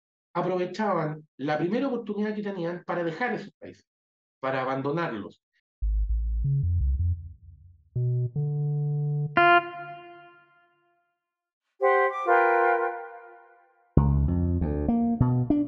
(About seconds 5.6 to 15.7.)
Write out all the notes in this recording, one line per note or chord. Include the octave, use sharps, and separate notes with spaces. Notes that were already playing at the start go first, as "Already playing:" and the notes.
G#1
A1
C#3
F2
C2
F2
B2
D3
F4
G4 C5 F#5
D6
F4 A#4 B4 G5
C#2
F2
D2
A#3
B2
D4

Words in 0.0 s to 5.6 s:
aprovechaban la primera oportunidad que tenían para dejar esos países, para abandonarlos,